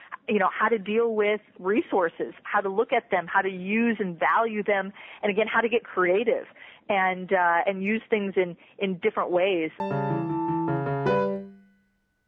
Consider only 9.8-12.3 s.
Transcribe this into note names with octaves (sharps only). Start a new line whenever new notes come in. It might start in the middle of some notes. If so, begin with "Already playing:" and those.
Already playing: G3 A5
C#3
E3
E3
E3
C#3
C#3
G3 B4